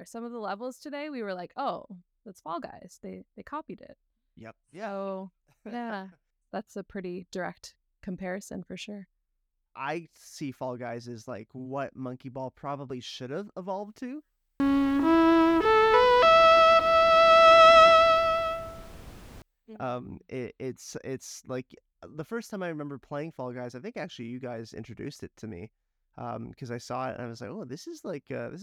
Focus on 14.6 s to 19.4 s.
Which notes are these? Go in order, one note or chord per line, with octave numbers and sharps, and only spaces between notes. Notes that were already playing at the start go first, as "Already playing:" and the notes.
Already playing: C#4
E4
A4
B4
E5
E5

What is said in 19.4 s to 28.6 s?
Um, it, it's it's like the first time I remember playing Fall Guys. I think actually you guys introduced it to me, um, because I saw it and I was like, oh, this is like uh, this